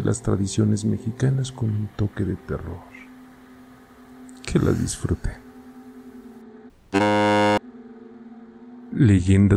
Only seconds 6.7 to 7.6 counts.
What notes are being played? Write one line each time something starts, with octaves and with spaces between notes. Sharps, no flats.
G2
G#2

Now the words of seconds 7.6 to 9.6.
Leyenda